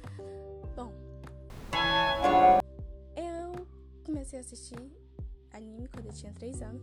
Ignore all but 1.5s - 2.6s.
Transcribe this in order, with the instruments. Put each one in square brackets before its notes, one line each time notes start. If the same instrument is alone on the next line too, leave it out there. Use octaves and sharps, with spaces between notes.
[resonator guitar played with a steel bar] E3 [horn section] C#5 G#5 A5
[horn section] G#2 G3 [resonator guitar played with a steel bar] D4 F4 C#5 [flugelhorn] F#5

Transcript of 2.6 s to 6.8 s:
eu comecei a assistir anime quando eu tinha 3 anos.